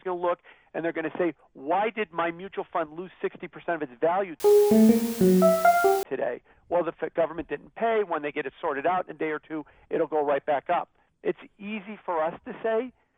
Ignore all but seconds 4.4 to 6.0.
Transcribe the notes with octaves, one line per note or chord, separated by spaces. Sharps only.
G#4
A3
A#3
F#3
E5
F5
G4